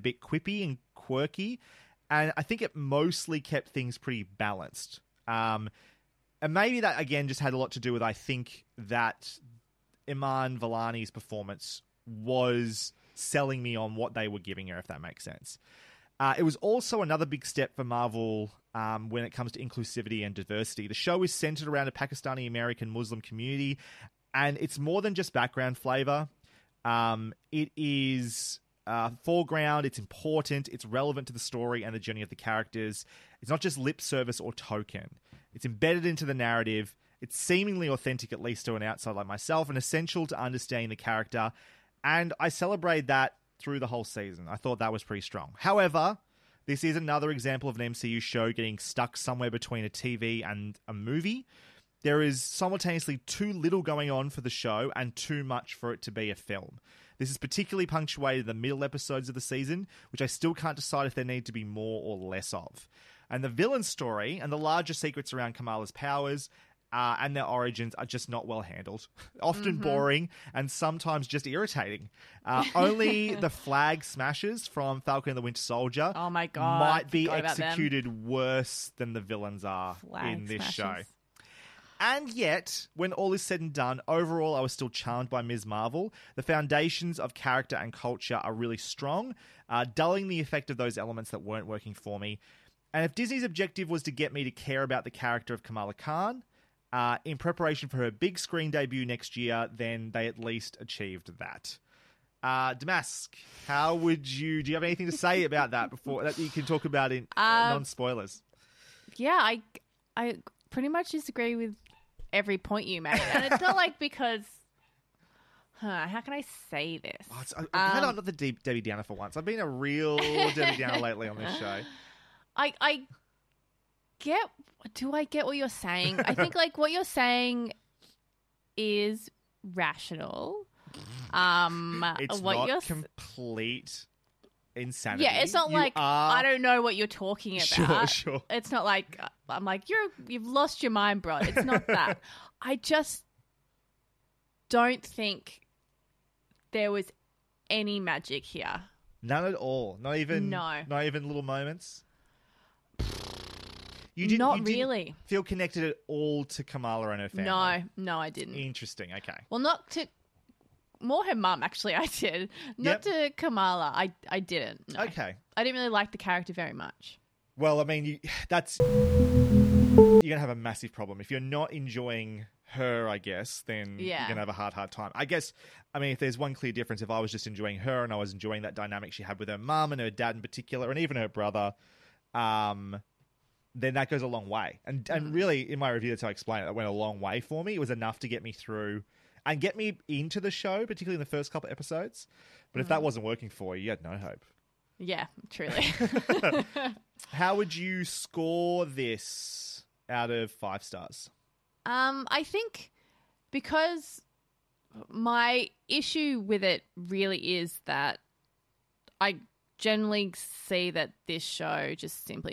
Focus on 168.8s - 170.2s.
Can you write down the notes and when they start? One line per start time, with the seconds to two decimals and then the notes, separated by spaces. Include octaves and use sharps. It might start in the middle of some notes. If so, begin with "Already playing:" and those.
Already playing: B2 D3 B4
168.88 G#3
169.04 E2
169.20 B3
169.35 B2
169.51 G#3
169.67 E2
169.82 B3
169.98 G#3 A4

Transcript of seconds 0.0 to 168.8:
bit quippy and quirky, and I think it mostly kept things pretty balanced. Um, and maybe that again just had a lot to do with I think that Iman Vellani's performance was selling me on what they were giving her, if that makes sense. Uh, it was also another big step for Marvel um, when it comes to inclusivity and diversity. The show is centered around a Pakistani American Muslim community, and it's more than just background flavor. Um, it is uh, foreground, it's important, it's relevant to the story and the journey of the characters. It's not just lip service or token, it's embedded into the narrative. It's seemingly authentic, at least to an outsider like myself, and essential to understanding the character. And I celebrate that through the whole season. I thought that was pretty strong. However, this is another example of an MCU show getting stuck somewhere between a TV and a movie. There is simultaneously too little going on for the show and too much for it to be a film. This is particularly punctuated in the middle episodes of the season, which I still can't decide if there need to be more or less of. And the villain story and the larger secrets around Kamala's powers uh, and their origins are just not well handled, often boring and sometimes just irritating. Uh, only the Flag Smashers from Falcon and the Winter Soldier Oh my God, might be forgot about them. executed worse than the villains are Flag in this smashes. show. And yet, when all is said and done, overall I was still charmed by Ms. Marvel. The foundations of character and culture are really strong, uh, dulling the effect of those elements that weren't working for me. And if Disney's objective was to get me to care about the character of Kamala Khan, uh, in preparation for her big screen debut next year, then they at least achieved that. Uh, Damask, how would you? Do you have anything to say about that before that you can talk about in uh, non spoilers? Yeah, I I pretty much disagree with every point you made, and it's not like because. Huh, how can I say this? Oh, it's, I, I'm I'm not the deep Debbie Downer for once. I've been a real Debbie Downer lately on this show. I I get do I get what you're saying? I think like what you're saying is rational. Um It's what not you're complete insanity. Yeah, it's not You like are- I don't know what you're talking about. Sure, sure. It's not like uh, I'm like you're you've lost your mind, bro. It's not that. I just don't think there was any magic here. None at all. Not even No. Not even little moments. You didn't, Not you didn't really. feel connected at all to Kamala and her family. No, no, I didn't. Interesting. Okay. Well, not to more her mum. Actually, I did. Not to Kamala. I I didn't. no. Okay. I didn't really like the character very much. Well, I mean, you, that's